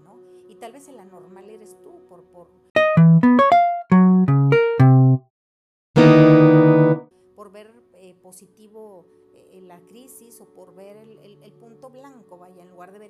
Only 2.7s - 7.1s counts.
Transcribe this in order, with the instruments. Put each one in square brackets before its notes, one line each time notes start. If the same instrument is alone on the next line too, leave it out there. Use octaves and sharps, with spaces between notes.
[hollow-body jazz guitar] D#5
E3
B3
C#5
F5
F#3
C#3
A#4
C3
[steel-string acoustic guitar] D3 D#3 A#3 B3 D#4 E4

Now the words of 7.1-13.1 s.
por ver eh, positivo la crisis o por ver el, el, el, punto blanco, vaya, en lugar de ver